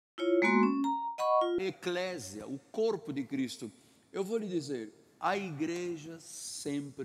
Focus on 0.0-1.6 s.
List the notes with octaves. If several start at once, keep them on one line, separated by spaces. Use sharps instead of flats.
E4 F4 C#5
G#3 A#3 B3 F#4 C6
C#4
A#5
D#5 F#5 B5 C#6
F4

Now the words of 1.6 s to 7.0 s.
eclésia, o corpo de Cristo. Eu vou lhe dizer: a igreja sempre